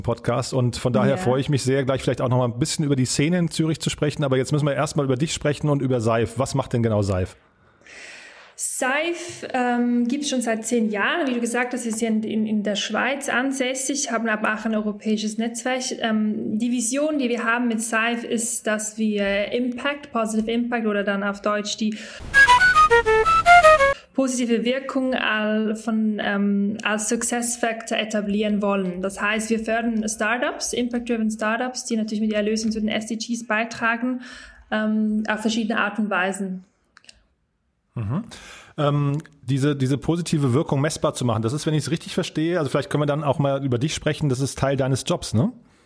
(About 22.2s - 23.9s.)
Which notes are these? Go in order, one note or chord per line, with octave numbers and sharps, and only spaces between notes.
G#6
B5
F#6
D#6
A#4
A4
E6
F5
D#5
C#5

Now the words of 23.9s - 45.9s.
positive Wirkung von, ähm, als Success Factor etablieren wollen. Das heißt, wir fördern Startups, Impact-Driven Startups, die natürlich mit der Erlösung zu den SDGs beitragen, ähm, auf verschiedene Art und Weisen. Mhm. Ähm, diese, diese positive Wirkung messbar zu machen, das ist, wenn ich es richtig verstehe, also vielleicht können wir dann auch mal über dich sprechen, das ist Teil deines Jobs, ne?